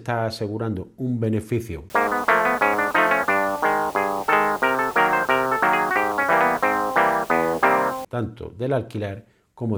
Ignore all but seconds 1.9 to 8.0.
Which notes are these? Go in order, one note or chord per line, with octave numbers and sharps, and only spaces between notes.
G#2 A#3
B3
F3 A3 A#3
B3
G#2 C#4
D4
F3 A3 D#4
C#4
G2 D4
D#3 G#3
G2 G#4
D#3 G#3 A4
C3 A#4
A4
D#3 F#3 A#3 A#4
C5
C3 A#4
A4
D#3 F#3 A#3
G#4
F#4
G#2 G4
C#4
E3 G3 A#3
B3
G#2 C4
E3 G3 A#3
E2 B3
C3 D#3 G3 A#3 C4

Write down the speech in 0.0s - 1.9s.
está asegurando un beneficio